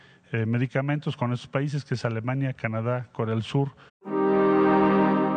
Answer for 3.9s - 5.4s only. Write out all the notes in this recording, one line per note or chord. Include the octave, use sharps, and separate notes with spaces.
D#3 G3 C4 D#4 G4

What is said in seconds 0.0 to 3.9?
eh, medicamentos con estos países, que es Alemania, Canadá, Corea del Sur,